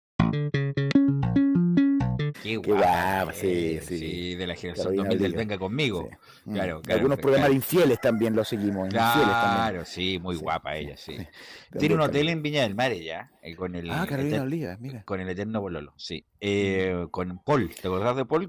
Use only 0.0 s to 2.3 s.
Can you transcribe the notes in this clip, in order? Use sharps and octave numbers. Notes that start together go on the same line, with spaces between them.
A1
D3
C#3
C#3
C#4
C#3
A#1
C#4
F3
C#4
B1
D3